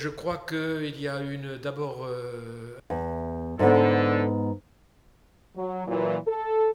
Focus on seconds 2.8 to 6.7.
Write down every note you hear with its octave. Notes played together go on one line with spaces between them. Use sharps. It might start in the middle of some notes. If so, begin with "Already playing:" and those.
E2
G#2 D3 B3 A4
F#3
A#2 E3 F#3
A4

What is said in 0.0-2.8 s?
je crois qu'il y a d'abord euh,